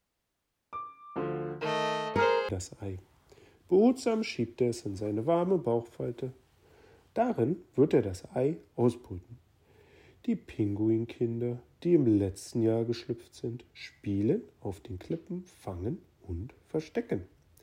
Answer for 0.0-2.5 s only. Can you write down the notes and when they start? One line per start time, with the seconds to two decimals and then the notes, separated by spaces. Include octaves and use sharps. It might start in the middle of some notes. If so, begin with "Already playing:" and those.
0.73 D6
1.16 D2 D3 F3
1.61 D#3 A3 D#5
2.16 G#4 A#4 C5 F6 C#7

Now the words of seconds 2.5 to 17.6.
das Ei. Behutsam schiebt er es in seine warme Bauchfalte. Darin wird er das Ei ausbrüten. Die Pinguinkinder, die im letzten Jahr geschlüpft sind, spielen auf den Klippen, fangen und verstecken.